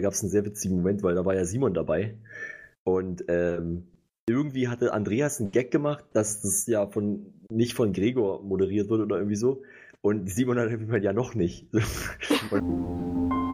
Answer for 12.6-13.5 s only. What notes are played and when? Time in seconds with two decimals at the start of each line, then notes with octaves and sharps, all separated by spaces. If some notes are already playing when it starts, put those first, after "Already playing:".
Already playing: F2
12.69 F3
12.83 F2
12.99 F2
13.15 F2
13.31 C6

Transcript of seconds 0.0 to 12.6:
gab es einen sehr witzigen Moment, weil da war ja Simon dabei. Und ähm, irgendwie hatte Andreas einen Gag gemacht, dass das ja von nicht von Gregor moderiert wird oder irgendwie so. Und Simon hat irgendwie ja noch nicht. Und